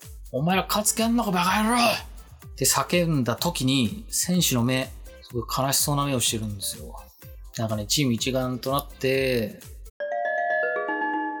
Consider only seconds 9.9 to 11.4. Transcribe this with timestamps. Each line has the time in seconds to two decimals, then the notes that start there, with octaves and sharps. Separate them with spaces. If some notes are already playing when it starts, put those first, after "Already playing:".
10.00 D5
10.12 F5
10.25 D#5
10.38 F5
10.50 D#5
10.63 B4
10.76 G#4
10.88 D#4
11.01 D#4
11.14 D#4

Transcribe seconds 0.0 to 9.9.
お前ら勝つ気あんのかバカ野郎って叫んだ時に、選手の目、すごい悲しそうな目をしてるんですよ。なんかね、チーム一丸となって、